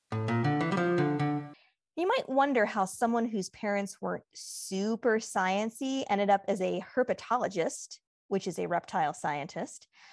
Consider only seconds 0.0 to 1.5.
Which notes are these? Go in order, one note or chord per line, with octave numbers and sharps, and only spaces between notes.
A2
A#2
D3
E3
G3
F3
D3
D3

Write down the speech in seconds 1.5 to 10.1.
you might wonder how someone whose parents weren't super sciency ended up as a herpetologist which is a reptile scientist